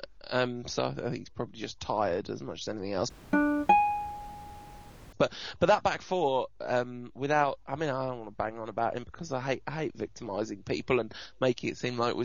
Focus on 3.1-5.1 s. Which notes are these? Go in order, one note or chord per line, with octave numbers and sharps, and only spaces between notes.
D4
G#5